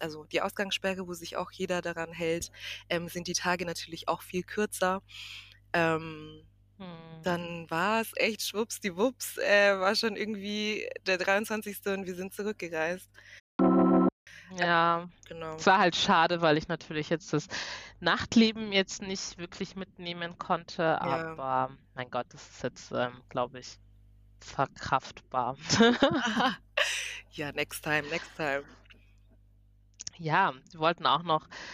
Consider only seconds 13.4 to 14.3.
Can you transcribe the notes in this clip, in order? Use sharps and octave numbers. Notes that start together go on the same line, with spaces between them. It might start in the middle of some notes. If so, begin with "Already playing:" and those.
F#3 C4 E4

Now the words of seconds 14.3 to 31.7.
Ja, genau. Es war halt schade, weil ich natürlich jetzt das Nachtleben jetzt nicht wirklich mitnehmen konnte, ja. aber mein Gott, das ist jetzt, ähm, glaube ich, verkraftbar. ja, next time, next time. Ja, wir wollten auch noch